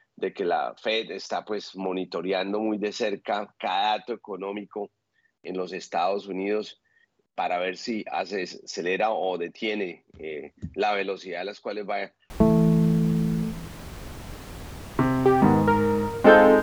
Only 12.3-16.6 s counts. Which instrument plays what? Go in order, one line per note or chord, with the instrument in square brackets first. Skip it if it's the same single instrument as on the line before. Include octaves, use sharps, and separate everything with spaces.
[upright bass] E3 [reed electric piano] A3
[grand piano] C3
[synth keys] G4
[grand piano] G#2 [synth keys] D#3 B3
[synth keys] A#4
[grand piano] G#3 D#4 G6 [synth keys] C4 F4 A4